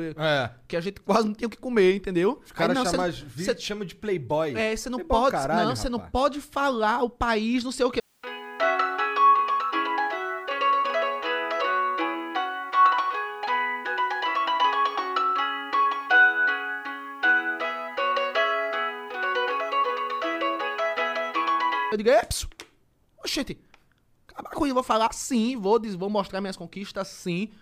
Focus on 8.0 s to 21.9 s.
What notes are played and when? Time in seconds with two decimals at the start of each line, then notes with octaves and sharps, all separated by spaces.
8.24 B3 G#4
8.60 C#4 F#4 E5
8.79 E6
8.98 C#4 G#4 E6
9.16 C#6
9.35 B3 G#4
9.48 C#6
9.60 E6
9.72 C#4 E4 G#4 C#6
9.85 B5
9.98 G#5
10.10 C#4 F#4 E5
10.47 C#4 G#4 C#5
10.61 C#5
10.73 C#5
10.84 B3 C#5
10.89 G#4 E5
11.02 C#5
11.22 B3 E4 G#4 B4
11.51 E5
11.60 B3 F#4 C#5
11.98 B3 E4 G#4
12.35 C#4 F#4 F#5
12.72 C#4 F#4 C#6
12.85 E6
12.92 B5
12.98 C#6
13.10 B3 E4 G#4
13.43 G#5
13.47 B3 G#4 B5
13.85 B3 F#4 G#5
13.98 B5
14.10 G#5
14.22 G#4 B5
14.25 C#4 E4
14.35 C#6
14.47 B5
14.60 C#4 G#4 B5
14.73 C#6
14.85 C#6
14.97 C#4 F#4 C#6
15.16 E6
15.36 C#4 G#4
15.73 C#4 G#4 C#6
15.91 C#6
16.10 B3 E4 G#4 F#5
16.47 C#4 G#4
16.85 C#4 G#4
17.23 B3 E4 G#4 F#5
17.60 B3 E4 G#4 E5
17.97 B3 F#4 C#5
18.16 C#5
18.35 C#4 G#4 E5
18.73 B3 G#4
19.10 B3 F#4
19.23 C#5
19.35 B4
19.47 C#4 G#4 C#5
19.60 E5
19.72 C#5
19.84 B3 B4
19.89 G#4
19.97 C#5
20.10 C#5
20.22 B3 E4 G#4 E5
20.41 C#5
20.59 B3 G#4 C#5
20.78 E5
20.97 B3 E4 G#4 E5
21.15 E5
21.34 B3 E4 G#4 C#6
21.47 C#6
21.60 B5
21.72 C#4 G#4 B5